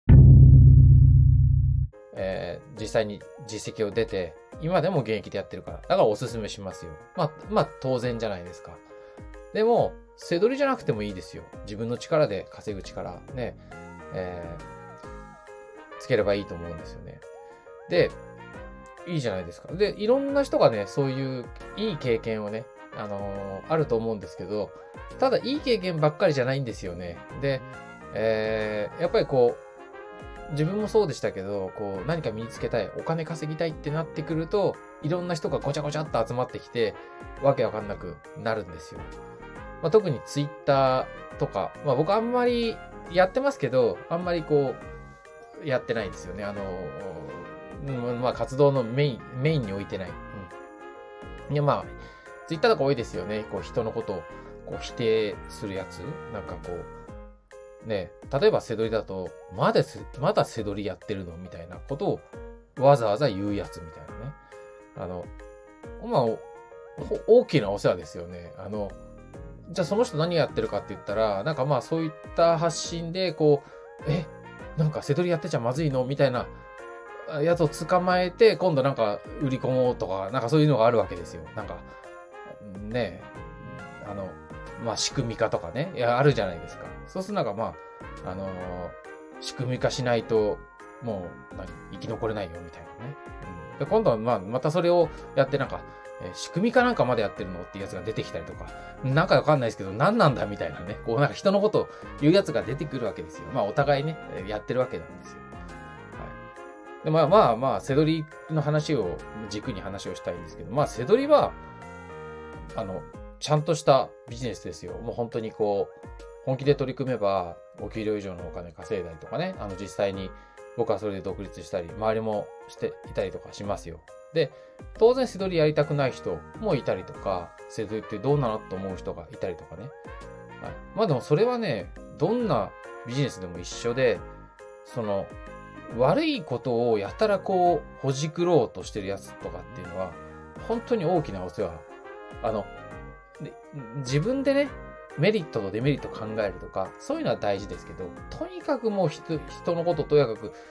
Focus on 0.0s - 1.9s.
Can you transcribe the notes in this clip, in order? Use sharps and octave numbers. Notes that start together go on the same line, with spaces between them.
G1 C#2 C3